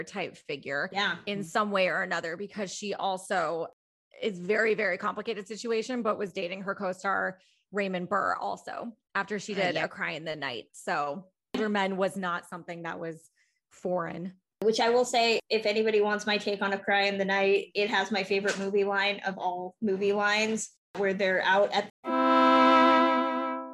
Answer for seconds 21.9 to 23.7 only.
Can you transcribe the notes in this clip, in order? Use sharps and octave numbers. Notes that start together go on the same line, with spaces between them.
C4 E4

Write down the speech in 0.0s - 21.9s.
type figure yeah. in some way or another because she also is very very complicated situation but was dating her co-star Raymond Burr also after she did uh, yeah. a cry in the night so older men was not something that was foreign which I will say, if anybody wants my take on A Cry in the Night, it has my favorite movie line of all movie lines, where they're out at